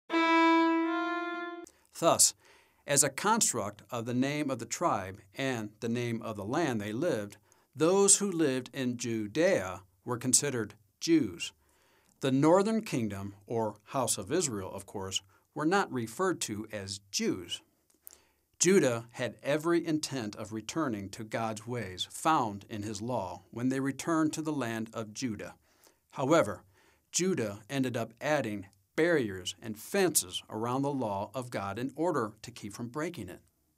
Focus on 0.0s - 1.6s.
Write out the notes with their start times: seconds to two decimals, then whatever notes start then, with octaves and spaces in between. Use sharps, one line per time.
0.11 E4
0.85 F4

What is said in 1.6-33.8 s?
Thus, as a construct of the name of the tribe and the name of the land they lived, those who lived in Judea were considered Jews. The northern kingdom, or house of Israel, of course, were not referred to as Jews. Judah had every intent of returning to God's ways found in his law when they returned to the land of Judah. However, Judah ended up adding barriers and fences around the law of God in order to keep from breaking it.